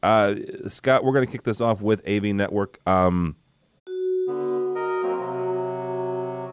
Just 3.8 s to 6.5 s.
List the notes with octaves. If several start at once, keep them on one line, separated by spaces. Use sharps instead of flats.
F#4
D3 B3
A#4 D#5
F#3 A#3 C4
C3 F#3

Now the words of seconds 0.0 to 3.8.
Uh, Scott, we're going to kick this off with AV Network. Um,